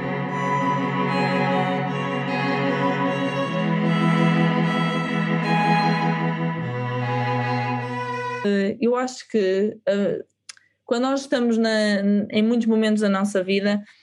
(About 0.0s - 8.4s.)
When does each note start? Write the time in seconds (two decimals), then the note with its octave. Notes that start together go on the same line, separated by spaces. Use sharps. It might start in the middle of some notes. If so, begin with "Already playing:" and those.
Already playing: C#3 F#3 B3
0.30 C#3 F#3 B3 B5
1.09 G#5
1.49 F#5
1.88 C#3 F#3 B3 C#5
2.28 G#4
2.67 B4
3.06 C#5
3.46 E3 G#3 B3
3.86 E5
4.64 E5
5.03 E3 G#3 B3
5.42 G#5
6.61 B2 B3
7.00 G#4
7.40 G#4
7.79 B4